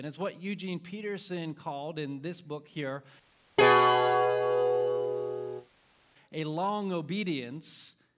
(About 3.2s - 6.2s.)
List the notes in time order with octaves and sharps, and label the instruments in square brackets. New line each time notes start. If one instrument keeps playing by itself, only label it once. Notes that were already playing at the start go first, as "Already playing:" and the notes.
[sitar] B2 G#4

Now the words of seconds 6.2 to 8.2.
a long obedience